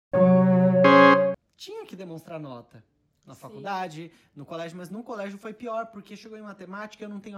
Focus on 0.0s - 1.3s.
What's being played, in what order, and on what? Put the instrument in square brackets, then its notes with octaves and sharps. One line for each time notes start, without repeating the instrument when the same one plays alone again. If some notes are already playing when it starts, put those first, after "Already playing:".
[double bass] C3 F#3 [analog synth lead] C#5
[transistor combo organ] C#4 G#4 C5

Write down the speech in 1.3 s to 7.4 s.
tinha que demonstrar nota. Na Sim. faculdade, no colégio, mas no colégio foi pior, porque chegou em matemática eu não tenho